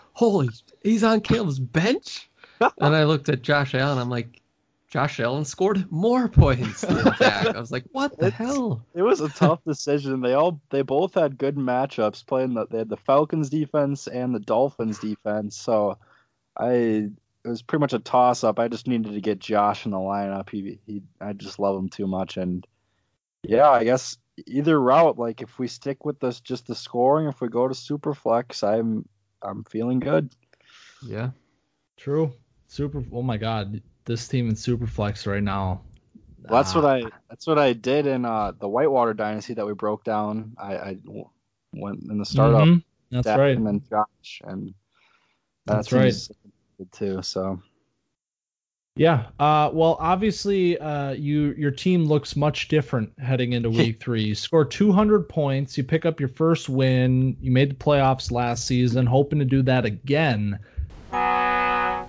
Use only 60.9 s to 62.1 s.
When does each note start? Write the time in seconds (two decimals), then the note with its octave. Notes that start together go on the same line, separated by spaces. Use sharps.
61.13 F#3 B3 G#5